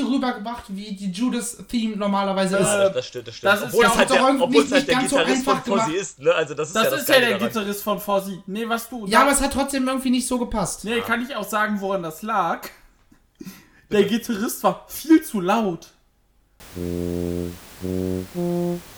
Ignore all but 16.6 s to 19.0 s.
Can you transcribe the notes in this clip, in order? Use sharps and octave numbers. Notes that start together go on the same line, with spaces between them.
F2
F#2
F3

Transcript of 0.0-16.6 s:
rübergebracht, wie die Judas-Theme normalerweise ist. ja, das stimmt, das stimmt. das ist obwohl ja es auch halt doch der, irgendwie obwohl es halt nicht der ganz so Gitarrist von. Fozzy ist, ne? Also das ist das ja das ist ja der daran. Gitarrist von Fozzy. Nee, was du. Ja, aber es hat trotzdem irgendwie nicht so gepasst. Nee, kann ich auch sagen, woran das lag. Der Gitarrist war viel zu laut.